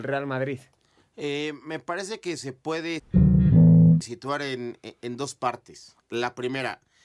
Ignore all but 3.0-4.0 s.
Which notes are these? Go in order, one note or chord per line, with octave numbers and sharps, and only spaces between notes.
D2 C3 D#3 F#3
A2 E3 G#3 B3